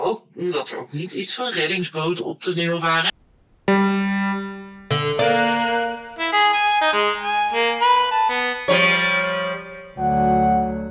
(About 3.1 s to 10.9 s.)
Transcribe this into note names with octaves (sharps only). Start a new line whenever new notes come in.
G3
D3
A#3 D5 F#6
E4
G#4
G#5
D#4
G#3
G#5
A#3
B4
A5
B3
F3 G3 C#5
D2 F#3 F#5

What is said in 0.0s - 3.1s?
Ook omdat er ook niet iets van reddingsboten op toneel waren.